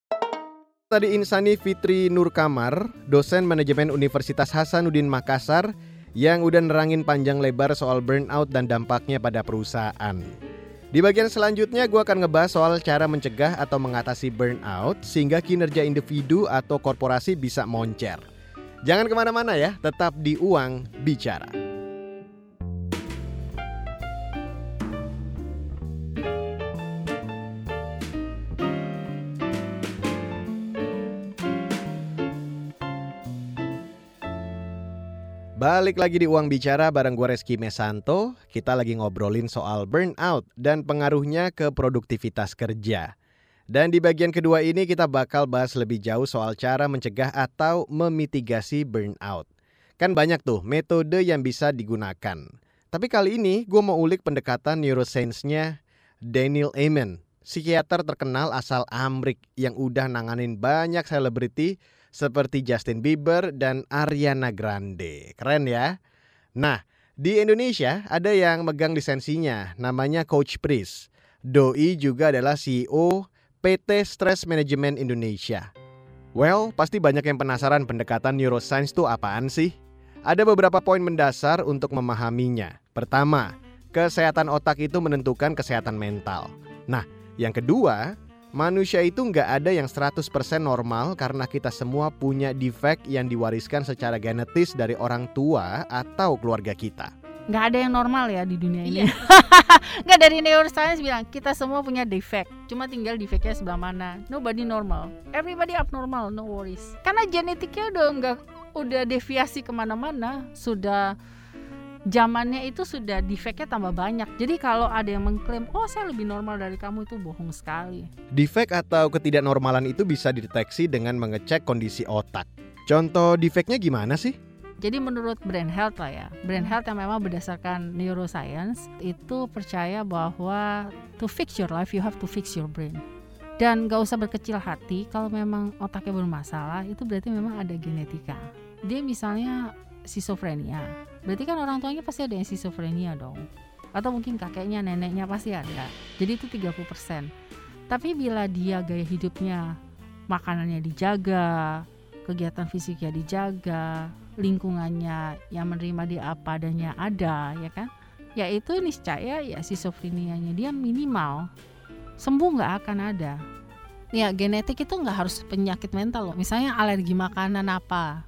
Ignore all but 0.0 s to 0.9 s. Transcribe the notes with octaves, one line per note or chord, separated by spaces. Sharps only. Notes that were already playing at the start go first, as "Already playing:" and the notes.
E5
A#4
D#4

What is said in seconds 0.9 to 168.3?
tadi Insani Fitri Nur Kamar, dosen manajemen Universitas Hasanuddin Makassar yang udah nerangin panjang lebar soal burnout dan dampaknya pada perusahaan. Di bagian selanjutnya gue akan ngebahas soal cara mencegah atau mengatasi burnout sehingga kinerja individu atau korporasi bisa moncer. Jangan ke mana-mana ya, tetap di Uang Bicara. Balik lagi di Uang Bicara bareng gue Reski Mesanto Kita lagi ngobrolin soal burnout dan pengaruhnya ke produktivitas kerja dan di bagian kedua ini kita bakal bahas lebih jauh soal cara mencegah atau memitigasi burnout. Kan banyak tuh metode yang bisa digunakan. Tapi kali ini gue mau ulik pendekatan neuroscience-nya Daniel Amen, psikiater terkenal asal Amrik yang udah nanganin banyak selebriti seperti Justin Bieber dan Ariana Grande. Keren ya? Nah, di Indonesia ada yang megang lisensinya, namanya Coach Pris. Doi juga adalah CEO PT Stress Management Indonesia. Well, pasti banyak yang penasaran pendekatan neuroscience itu apaan sih? Ada beberapa poin mendasar untuk memahaminya. Pertama, kesehatan otak itu menentukan kesehatan mental. Nah, yang kedua, manusia itu nggak ada yang 100% normal karena kita semua punya defect yang diwariskan secara genetis dari orang tua atau keluarga kita nggak ada yang normal ya di dunia ini. Iya. nggak dari neuroscience bilang kita semua punya defect, cuma tinggal defectnya sebelah mana. Nobody normal, everybody abnormal, no worries. Karena genetiknya udah nggak udah deviasi ke mana-mana, sudah zamannya itu sudah defectnya tambah banyak. Jadi kalau ada yang mengklaim, oh saya lebih normal dari kamu itu bohong sekali. Defect atau ketidaknormalan itu bisa dideteksi dengan mengecek kondisi otak. Contoh defectnya gimana sih? Jadi menurut Brain Health lah ya, Brain Health yang memang berdasarkan neuroscience itu percaya bahwa to fix your life you have to fix your brain. Dan gak usah berkecil hati kalau memang otaknya bermasalah itu berarti memang ada genetika. Dia misalnya schizophrenia, berarti kan orang tuanya pasti ada yang schizophrenia dong. Atau mungkin kakeknya, neneknya pasti ada. Jadi itu 30%. Tapi bila dia gaya hidupnya makanannya dijaga, kegiatan fisiknya dijaga, lingkungannya yang menerima dia apa adanya ada ya kan ya itu niscaya ya schizofrenianya dia minimal sembuh nggak akan ada ya genetik itu nggak harus penyakit mental loh. Misalnya alergi makanan apa.